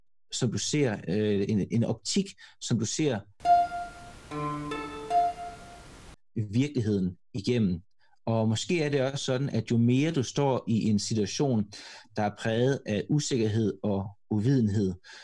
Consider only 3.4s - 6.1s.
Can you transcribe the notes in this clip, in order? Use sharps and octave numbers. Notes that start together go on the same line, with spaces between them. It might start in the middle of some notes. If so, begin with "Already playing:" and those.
F5
D3
A4
F5